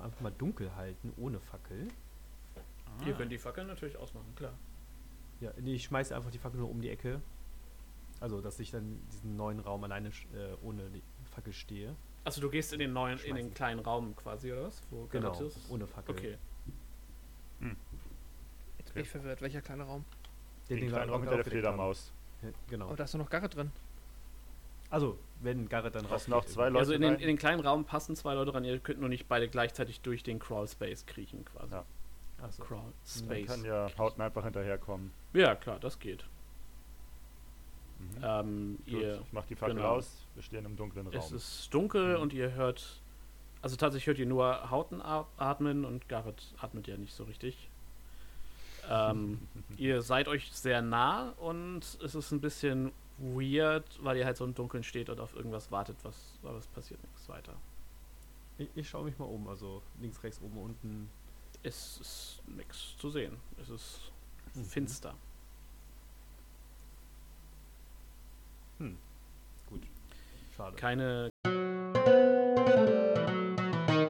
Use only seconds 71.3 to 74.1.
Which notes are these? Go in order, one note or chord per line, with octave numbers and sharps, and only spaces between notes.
F#3
C4
B3
C4
B3
A3
G3
E3
F#3
F#3
E3
D#3